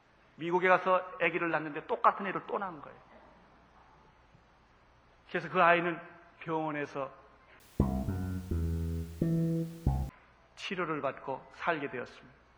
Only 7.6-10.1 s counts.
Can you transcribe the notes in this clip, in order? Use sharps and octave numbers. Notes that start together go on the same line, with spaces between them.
C2
F#2
E2
E3
C2